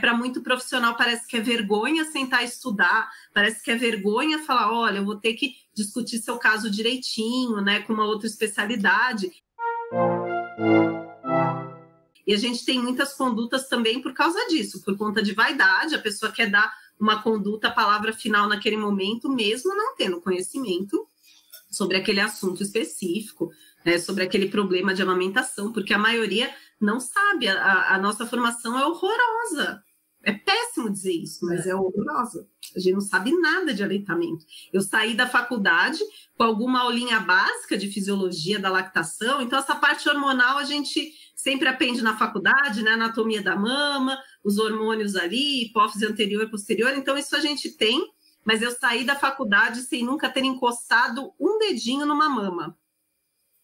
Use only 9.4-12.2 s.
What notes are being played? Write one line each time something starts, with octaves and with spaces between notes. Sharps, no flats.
A#4
A#2 F3 C5
F5
A2 E3 F5
C3 E3 E5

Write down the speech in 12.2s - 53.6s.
E a gente tem muitas condutas também por causa disso, por conta de vaidade, a pessoa quer dar uma conduta, a palavra final naquele momento, mesmo não tendo conhecimento sobre aquele assunto específico né, sobre aquele problema de amamentação, porque a maioria não sabe, a, a nossa formação é horrorosa. É péssimo dizer isso, mas é. horrorosa. A gente não sabe nada de aleitamento. Eu saí da faculdade com alguma aulinha básica de fisiologia da lactação, então essa parte hormonal a gente sempre aprende na faculdade, né? Anatomia da mama, os hormônios ali, hipófise anterior e posterior, então isso a gente tem, mas eu saí da faculdade sem nunca ter encostado um dedinho numa mama.